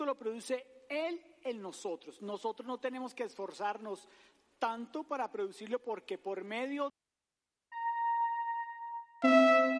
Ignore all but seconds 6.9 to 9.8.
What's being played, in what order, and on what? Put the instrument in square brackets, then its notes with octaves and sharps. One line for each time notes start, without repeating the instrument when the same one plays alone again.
[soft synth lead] A#5
[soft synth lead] C4 [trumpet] E5